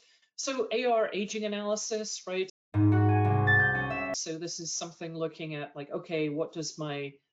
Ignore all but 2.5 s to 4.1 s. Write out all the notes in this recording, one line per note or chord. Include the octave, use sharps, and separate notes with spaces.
G#2
F#4
G#5
C2
A6
G6
C#4
E5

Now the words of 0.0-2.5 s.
So AR aging analysis, right?